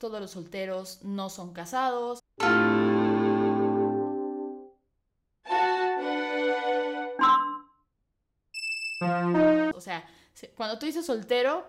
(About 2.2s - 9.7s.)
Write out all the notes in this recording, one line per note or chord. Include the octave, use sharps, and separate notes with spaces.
A2 C4 D4 F4 G4 A4
F#4 A5
D4 B4 F#5
D4 C6 E6
E7
F3
D#4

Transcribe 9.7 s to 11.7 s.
o sea, cuando tú dices soltero,